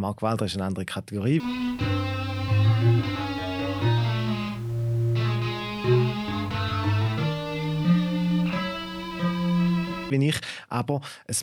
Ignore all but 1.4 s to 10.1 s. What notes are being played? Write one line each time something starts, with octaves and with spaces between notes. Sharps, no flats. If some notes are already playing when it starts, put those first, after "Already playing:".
Already playing: B3
G2 C4
G#2
A2
A#2
G2
C4
G2 C#4
F#2
G2
A#2 D#4
A#3
A3
G#3
A3
G#3
G#3
B2
G2
G2 A3
G2
G#2
A2
D#3 D4
F3
F#3 E4
F3
F#3